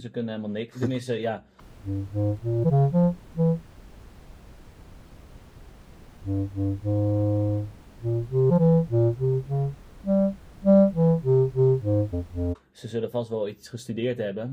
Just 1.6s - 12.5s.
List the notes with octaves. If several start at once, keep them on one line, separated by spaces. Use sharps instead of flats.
G2
G#2
A#2
E3
C#3
F3
E3
G2
G2
G#2
A#2
C3
F3
E3
A#2
C3
C#3
G3
G3
E3
C3
C3
G#2
F2
F2